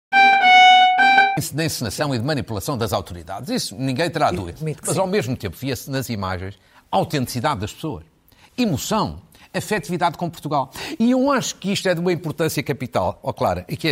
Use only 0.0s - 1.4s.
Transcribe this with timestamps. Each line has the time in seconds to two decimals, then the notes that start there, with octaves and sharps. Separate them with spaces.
0.13 G5
0.42 F#5
0.99 G5